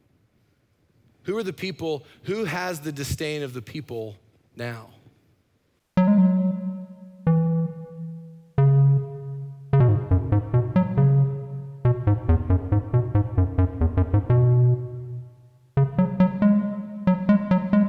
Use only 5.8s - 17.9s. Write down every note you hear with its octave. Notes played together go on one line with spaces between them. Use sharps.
F#3
G#3
F#3
E3
C#3
C#3
B2
G#2
F#2
G#2
B2
F#3
C#3
B2
G#2
E2
F#2
G#2
B2
G#2
F#2
F#2
E2
F#2
G#2
B2
C#3
F#3
F#3
G#3
F#3
G#3
F#3
G#3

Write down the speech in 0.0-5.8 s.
Who are the people, who has the disdain of the people now?